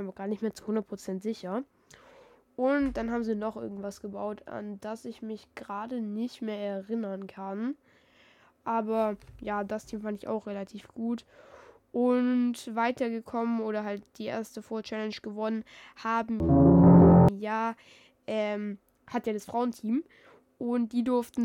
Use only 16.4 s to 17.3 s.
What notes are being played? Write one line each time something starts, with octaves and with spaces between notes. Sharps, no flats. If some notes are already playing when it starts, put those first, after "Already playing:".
Already playing: E2
C#3
F3
F1
F1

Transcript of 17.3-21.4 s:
ja, ähm, hat ja das Frauenteam. Und die durften